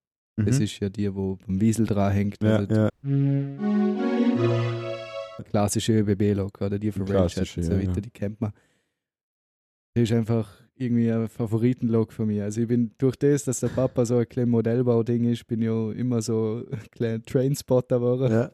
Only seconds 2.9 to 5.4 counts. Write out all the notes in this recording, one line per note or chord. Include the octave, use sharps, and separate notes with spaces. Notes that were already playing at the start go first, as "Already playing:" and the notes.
C#3
G#3 F#4
A#3 B3 C#4 F#4 A#4 C#5
A#2 F4 B4 C#5 E5 D#6
C#5 E5